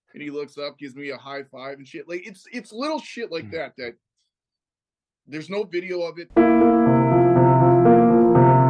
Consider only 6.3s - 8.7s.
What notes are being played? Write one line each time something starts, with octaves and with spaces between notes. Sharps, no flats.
A#3 E4
A#3
C3
F3
C3
F3
A#3
F3
C3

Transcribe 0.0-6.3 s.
and he looks up, gives me a high five and shit. Like it's it's little shit like Mm. that that. There's no video of it.